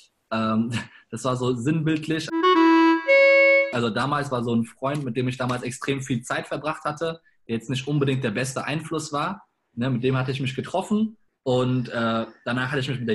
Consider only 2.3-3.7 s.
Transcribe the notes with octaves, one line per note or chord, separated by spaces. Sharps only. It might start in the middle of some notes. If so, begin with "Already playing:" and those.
E4
F#4
E4
C#5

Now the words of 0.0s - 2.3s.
Ähm, das war so sinnbildlich.